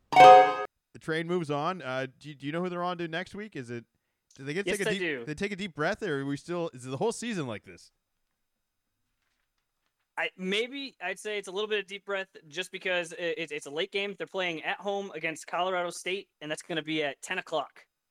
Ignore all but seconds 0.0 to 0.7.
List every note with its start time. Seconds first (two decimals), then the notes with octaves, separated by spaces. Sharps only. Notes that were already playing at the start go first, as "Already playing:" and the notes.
0.12 A#5
0.16 F#5
0.20 C5
0.24 G#4